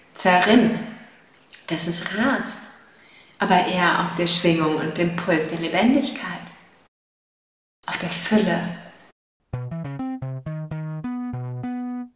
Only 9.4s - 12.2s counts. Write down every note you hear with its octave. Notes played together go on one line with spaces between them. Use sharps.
B2
E3
C#3
C4
C3
D#3
D#3
B3
B2
B3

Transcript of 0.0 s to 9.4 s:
zerrinnt, dass es rast, aber eher auf der Schwingung und dem Puls der Lebendigkeit, auf der Fülle